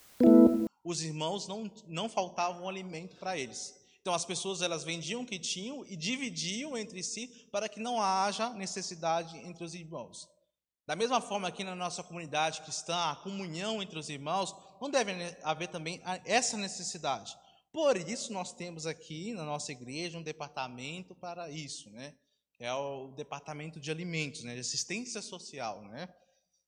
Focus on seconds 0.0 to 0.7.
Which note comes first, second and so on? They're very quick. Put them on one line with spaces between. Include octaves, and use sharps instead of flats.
B3 E4 A3